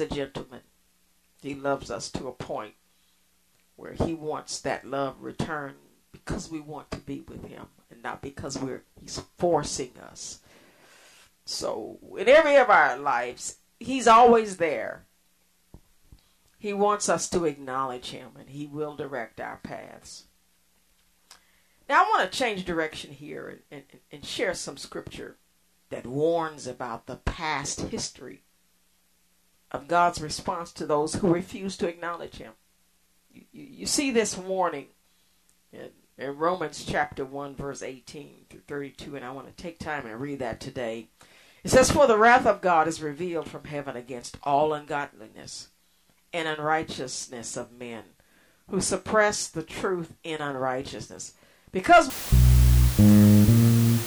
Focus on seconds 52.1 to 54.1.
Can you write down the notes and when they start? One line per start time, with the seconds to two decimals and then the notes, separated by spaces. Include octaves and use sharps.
52.32 B1
52.99 G#2
53.48 A#2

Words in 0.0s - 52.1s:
a gentleman. He loves us to a point where He wants that love returned because we want to be with Him and not because we're He's forcing us. So, in every of our lives, He's always there. He wants us to acknowledge Him, and He will direct our paths. Now, I want to change direction here and, and, and share some scripture that warns about the past history of God's response to those who refuse to acknowledge Him. You, you, see this warning in, in Romans chapter 1, verse 18 through 32, and I want to take time and read that today. It says, For the wrath of God is revealed from heaven against all ungodliness and unrighteousness of men who suppress the truth in unrighteousness. Because